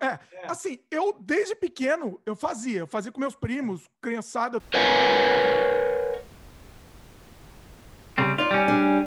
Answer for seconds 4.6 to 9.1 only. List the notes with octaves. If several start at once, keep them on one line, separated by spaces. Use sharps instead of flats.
A#4 B4 C#5 D#5 F#5 G#5
C#3 G3 C4
D#4 F4 D5
G3 C#4
D4 G#4